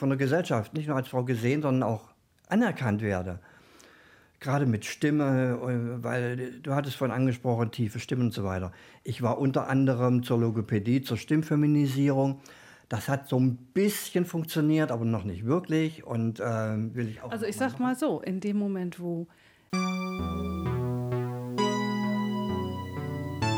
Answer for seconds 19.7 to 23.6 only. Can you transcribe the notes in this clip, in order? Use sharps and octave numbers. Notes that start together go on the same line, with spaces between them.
F#3 D6
E2
B2
B2
G#3 B5
B2
F#2
D3
A2 A5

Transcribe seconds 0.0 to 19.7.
von der Gesellschaft, nicht nur als Frau gesehen, sondern auch anerkannt werde? Gerade mit Stimme, äh, weil du hattest vorhin angesprochen, tiefe Stimmen und so weiter. Ich war unter anderem zur Logopädie, zur Stimmfeminisierung. Das hat so ein bisschen funktioniert, aber noch nicht wirklich. Und äh, will ich auch. Also ich sag mal so, in dem Moment, wo